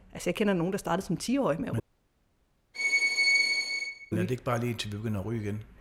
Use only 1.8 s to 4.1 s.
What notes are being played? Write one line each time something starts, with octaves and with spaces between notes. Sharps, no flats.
C#7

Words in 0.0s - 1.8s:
Altså jeg kender nogen, der startede som 10-årig med at ryge.